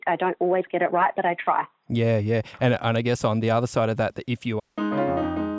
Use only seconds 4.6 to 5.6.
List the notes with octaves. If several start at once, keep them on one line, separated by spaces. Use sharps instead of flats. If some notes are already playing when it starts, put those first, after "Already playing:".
G#3 D#4
C#3 D#4
C#4 F4
F2
D#4
F2
G#3 D#4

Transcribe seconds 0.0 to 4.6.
I don't always get it right, but I try. Yeah, yeah, and and I guess on the other side of that, that if you